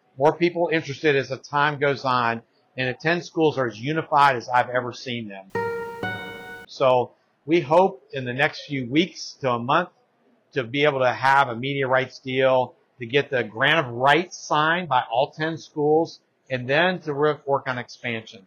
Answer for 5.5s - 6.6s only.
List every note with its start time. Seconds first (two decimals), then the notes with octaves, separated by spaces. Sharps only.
5.55 A#4
6.03 F#5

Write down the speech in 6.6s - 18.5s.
So we hope in the next few weeks to a month to be able to have a media rights deal, to get the grant of rights signed by all 10 schools, and then to work on expansion.